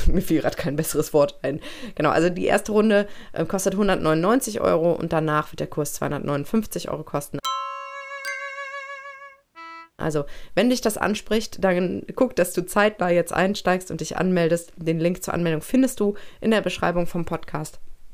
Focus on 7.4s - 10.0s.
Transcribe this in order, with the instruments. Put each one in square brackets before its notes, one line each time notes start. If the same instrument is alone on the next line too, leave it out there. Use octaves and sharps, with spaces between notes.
[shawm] C#5 [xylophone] C6 E6
[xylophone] G6 C7
[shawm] E4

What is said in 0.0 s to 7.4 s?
Mir fiel gerade kein besseres Wort ein. Genau, also die erste Runde äh, kostet 199 Euro und danach wird der Kurs 259 Euro kosten.